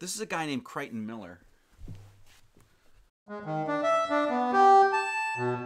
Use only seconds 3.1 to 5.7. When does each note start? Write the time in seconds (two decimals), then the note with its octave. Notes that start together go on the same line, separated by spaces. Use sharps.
3.29 G#3
3.46 D#3
3.68 D4
3.83 E5
4.10 D4
4.30 B3
4.53 G4
4.93 A5
5.37 B2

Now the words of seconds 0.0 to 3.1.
This is a guy named Crichton Miller.